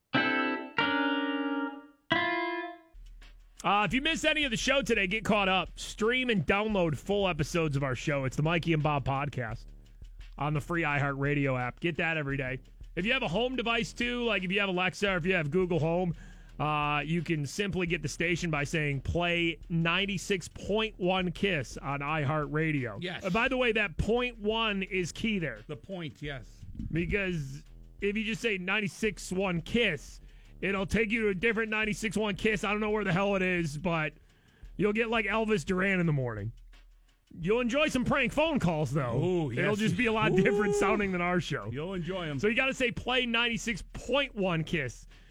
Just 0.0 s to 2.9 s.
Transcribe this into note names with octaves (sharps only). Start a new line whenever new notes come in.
C4 D4 E4 G4 A4
C#4 D4 A#4
E4 F4